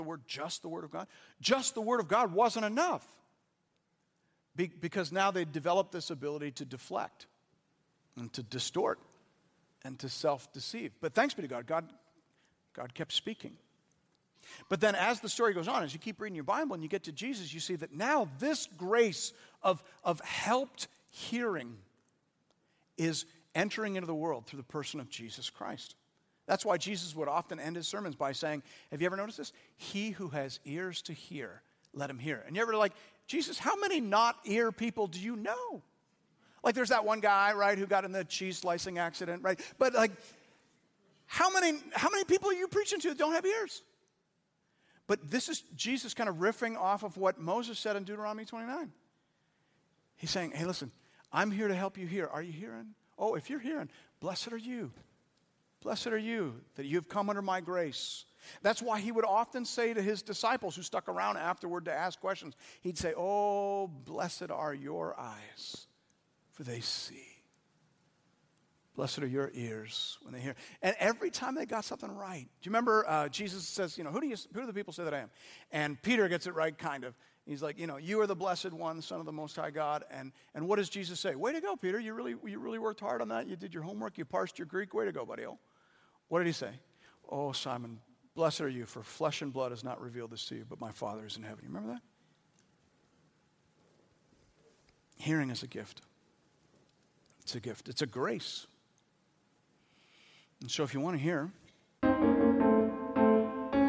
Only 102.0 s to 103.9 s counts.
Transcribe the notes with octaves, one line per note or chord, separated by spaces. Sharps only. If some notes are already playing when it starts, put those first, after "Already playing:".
C4 D#4
A#3 C#4
A#3 C#4
A3 C4
A3 C4
C#4